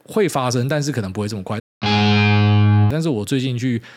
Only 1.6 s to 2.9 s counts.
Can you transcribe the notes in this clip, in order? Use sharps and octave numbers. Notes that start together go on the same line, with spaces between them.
G#2 G#4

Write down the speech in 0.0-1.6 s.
会发生，但是可能不会这么快。